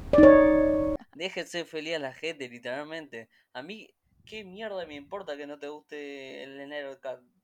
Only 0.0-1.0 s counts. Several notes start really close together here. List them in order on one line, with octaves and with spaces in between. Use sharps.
D5 D#4 C#5